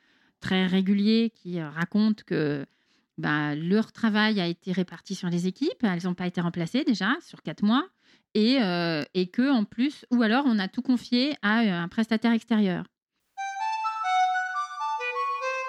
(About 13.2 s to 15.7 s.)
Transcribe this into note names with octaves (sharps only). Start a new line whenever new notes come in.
G5
A5
E6
F#5
F#6
D6
A5
B4
C#6
C5